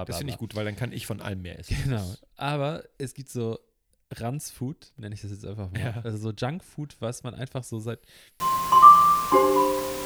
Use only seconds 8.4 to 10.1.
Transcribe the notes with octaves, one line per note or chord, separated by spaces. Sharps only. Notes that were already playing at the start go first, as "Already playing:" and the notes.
Already playing: C6
C6
D6
D4 G4 C5 C6
B5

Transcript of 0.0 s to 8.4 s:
Das finde ich gut, weil dann kann ich von allem mehr essen. Genau. Aber es gibt so Ranzfood, nenne ich das jetzt einfach mal. Ja. Also so Junkfood, was man einfach so seit